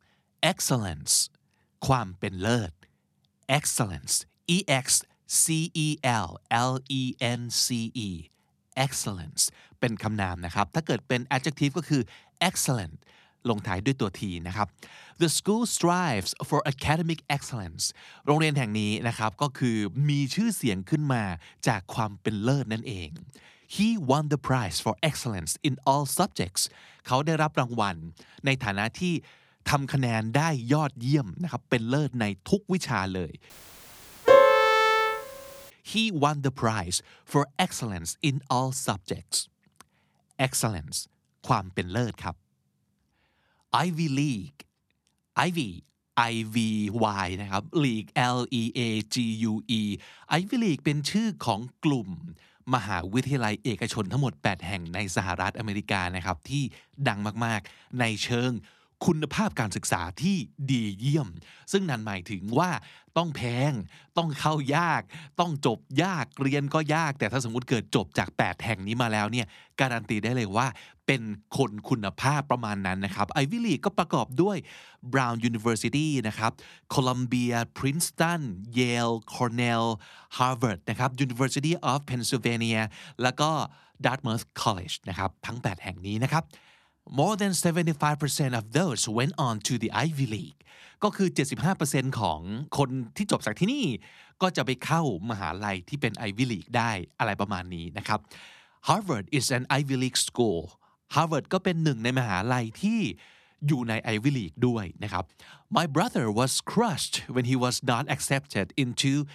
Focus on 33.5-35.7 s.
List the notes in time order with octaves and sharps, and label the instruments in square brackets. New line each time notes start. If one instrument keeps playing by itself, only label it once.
[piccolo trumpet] A4 [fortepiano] C5 C#5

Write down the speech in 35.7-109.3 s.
he won the prize for excellence in all subjects excellence ความเป็นเลิศครับ Ivy League Ivy I V Y นะครับ League L E A G U E Ivy League เป็นชื่อของกลุ่ม มหาวิทยาลัยเอกชนทั้งหมด 8 แห่งในสหรัฐอเมริกานะครับ ที่ ดังมากๆ ในเชิงคุณภาพการศึกษาที่ดีเยี่ยมซึ่งนั่นหมายถึงว่าต้องแพงต้องเข้ายาก ต้องจบยากเรียนก็ยาก แต่ถ้าสมมติเกิดจบจาก 8 แห่งนี้มาแล้วเนี่ย การันตีได้เลยว่าเป็น คนคุณภาพประมาณนั้นนะครับ Ivy League ก็ประกอบด้วย Brown University นะครับ Columbia Princeton Yale Cornell Harvard นะครับ University of Pennsylvania แล้วก็ Dartmouth College นะครับ ทั้ง 8 แห่งนี้นะครับ more than 75% of those went on to the Ivy League ก็คือ 75%ของ คนที่จบจากที่นี่ ก็จะไปเข้ามหาลัยที่เป็น Ivy League ได้อะไรประมาณนี้นะครับ Harvard is an Ivy League school Harvard ก็เป็นหนึ่งในมหาลัยที่ อยู่ในไอวิลีกด้วยนะครับ My brother was crushed when he was not accepted into